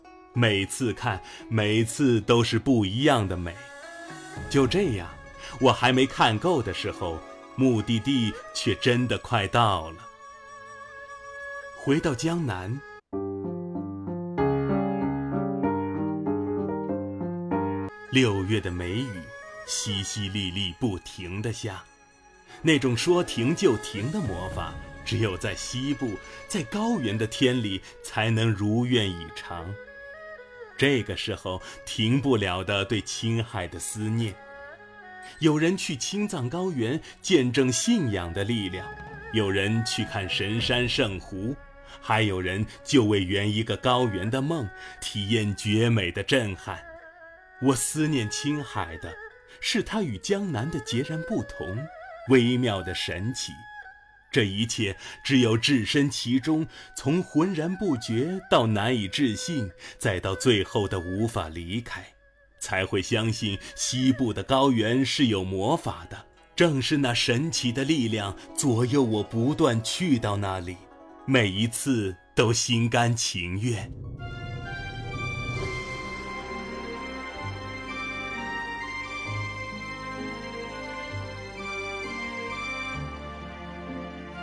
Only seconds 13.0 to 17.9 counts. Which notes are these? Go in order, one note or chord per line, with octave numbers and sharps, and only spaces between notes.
G2 G4
F3
G2
F3
C#2 G#4
C#3 G3
C#2
C#3 G3
G2 A#4
D#3 G3
G2 G#4
G#4
D#3 G3
A#4
G2 C5
F3
G2 A#4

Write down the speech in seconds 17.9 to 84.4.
六月的梅雨淅淅沥沥不停地下，那种说停就停的魔法，只有在西部，在高原的天里才能如愿以偿。这个时候，停不了的对青海的思念。有人去青藏高原见证信仰的力量。有人去看神山圣湖，还有人就为圆一个高原的梦，体验绝美的震撼。我思念青海的，是它与江南的截然不同，微妙的神奇。这一切只有置身其中，从浑然不觉到难以置信，再到最后的无法离开，才会相信西部的高原是有魔法的。正是那神奇的力量左右我，不断去到那里，每一次都心甘情愿。